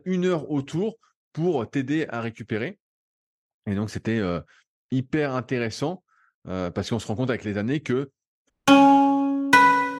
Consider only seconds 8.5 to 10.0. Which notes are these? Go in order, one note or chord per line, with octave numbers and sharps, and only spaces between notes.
C#4
B4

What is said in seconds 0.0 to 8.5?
une heure autour pour t'aider à récupérer. Et donc c'était euh, hyper intéressant parce qu'on se rend compte avec les années que